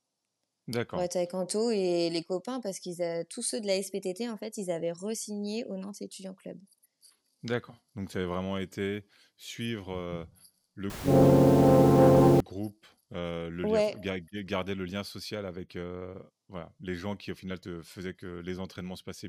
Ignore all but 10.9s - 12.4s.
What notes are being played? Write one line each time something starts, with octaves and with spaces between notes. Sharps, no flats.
F#2 C#3 F3 A3 C4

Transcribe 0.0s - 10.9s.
D'accord. Pour être avec Anto et les copains, parce qu'ils tous ceux de la SPTT, en fait, ils avaient re-signé au Nantes Étudiant Club. D'accord. Donc, ça avait vraiment été suivre euh, le